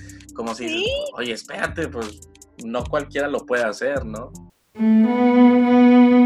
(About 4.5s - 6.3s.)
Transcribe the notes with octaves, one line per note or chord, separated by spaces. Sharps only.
A3
B3
B3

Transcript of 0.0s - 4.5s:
Como si, oye, espérate, pues no cualquiera lo puede hacer, ¿no?